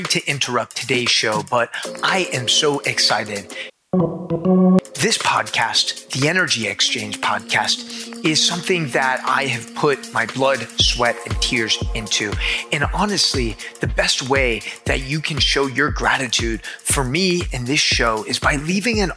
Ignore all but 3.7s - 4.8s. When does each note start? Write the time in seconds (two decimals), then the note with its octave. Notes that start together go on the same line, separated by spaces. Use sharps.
3.93 F#3
4.00 E3
4.30 E3
4.45 F#3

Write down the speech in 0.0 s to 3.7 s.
to interrupt today's show, but I am so excited